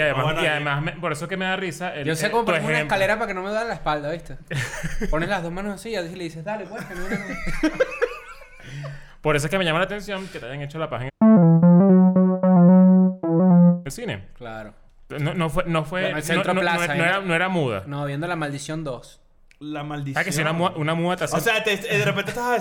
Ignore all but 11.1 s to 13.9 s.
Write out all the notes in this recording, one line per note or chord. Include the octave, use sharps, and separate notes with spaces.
A3
F3
E3
F3
G3
F#3
F#3
F#3
F3
F#3
E3
F#3
F3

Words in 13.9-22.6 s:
el cine. Claro. No, no fue, no fue, Bueno, el no- Centro no, no- Plaza, no ¿eh? era, no era muda. No, viendo La Maldición 2. La maldición. Ah, que si una muda, una muda te hace- O sea, te- de repente estás